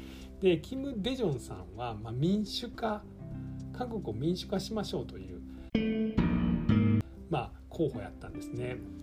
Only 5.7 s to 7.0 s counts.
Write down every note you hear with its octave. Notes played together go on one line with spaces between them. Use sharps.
A3
D#1 A#1 D#3
G#2 A#3